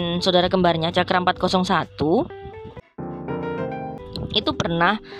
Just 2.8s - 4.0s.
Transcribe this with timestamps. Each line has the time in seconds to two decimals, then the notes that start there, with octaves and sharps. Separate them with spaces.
2.98 D#2 D3 F3 C4
3.28 F2 D3 F3 A#4
3.43 A#4
3.57 D2 C3 D#3 C5
3.72 G5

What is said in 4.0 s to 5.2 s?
itu pernah